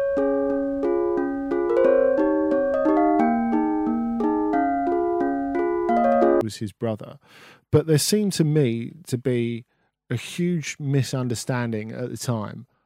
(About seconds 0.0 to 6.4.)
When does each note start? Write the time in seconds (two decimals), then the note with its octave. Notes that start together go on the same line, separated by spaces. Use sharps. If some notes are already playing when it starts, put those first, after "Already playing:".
Already playing: C#5
0.17 C#4 G#4
0.50 C#4
0.83 F4 G#4
1.17 C#4
1.51 F4 G#4
1.70 A#4
1.77 C5
1.84 C4 C#5
2.18 D#4 G4
2.51 C4 C#5
2.74 D#5
2.85 D#4 G4
2.97 F5
3.19 A#3 G5
3.52 D#4 G#4
3.87 A#3
4.20 D#4 G#4
4.53 C#4 F5
4.87 F4
4.92 G#4
5.20 C#4
5.55 F4 G#4
5.89 A#3 F5
5.97 D#5
6.04 C#5
6.12 D#5
6.22 C#4 F4 G#4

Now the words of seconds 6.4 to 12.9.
was his brother. But there seemed to me to be a huge misunderstanding at the time